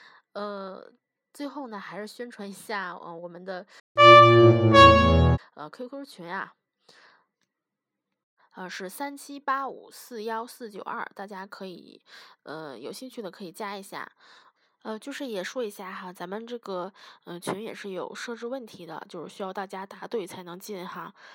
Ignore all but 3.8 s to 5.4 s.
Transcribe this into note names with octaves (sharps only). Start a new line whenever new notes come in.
A#2 D5
A#2
A2
A2
E2 C#5
E2
B2